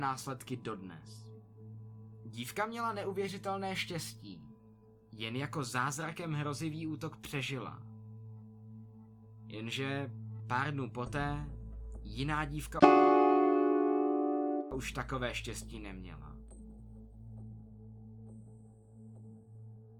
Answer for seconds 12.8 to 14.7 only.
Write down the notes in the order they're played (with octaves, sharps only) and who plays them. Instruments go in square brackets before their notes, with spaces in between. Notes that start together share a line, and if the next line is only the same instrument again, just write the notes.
[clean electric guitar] D4 F4 F#4 G#4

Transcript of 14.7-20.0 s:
už takové štěstí neměla.